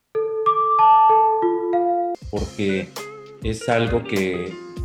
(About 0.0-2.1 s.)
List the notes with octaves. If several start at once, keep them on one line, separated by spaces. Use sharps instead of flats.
A4
D6
A5
A4
F4
F5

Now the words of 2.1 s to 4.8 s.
porque es algo que